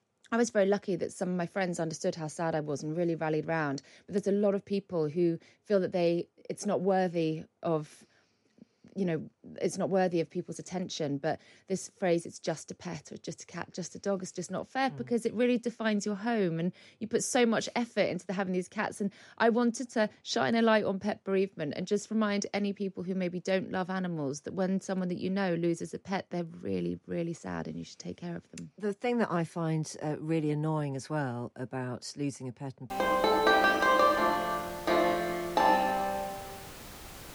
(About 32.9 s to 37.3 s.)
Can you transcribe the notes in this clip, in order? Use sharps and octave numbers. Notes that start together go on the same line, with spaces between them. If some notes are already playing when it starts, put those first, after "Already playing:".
Already playing: G3 C4
C5
A4
G3 C4 G4
G4
C5
D5
F3 A3 D4
F3 A3 D4
G3 C4 A5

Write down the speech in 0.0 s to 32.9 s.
I was very lucky that some of my friends understood how sad I was and really rallied round. But there's a lot of people who feel that they it's not worthy of you know it's not worthy of people's attention but this phrase it's just a pet or just a cat just a dog is just not fair because it really defines your home and you put so much effort into the, having these cats. And i wanted to shine a light on pet bereavement and just remind any people who maybe don't love animals that when someone that you know loses a pet they're really really sad and you should take care of them. The thing that I find uh, really annoying as well about losing a pet and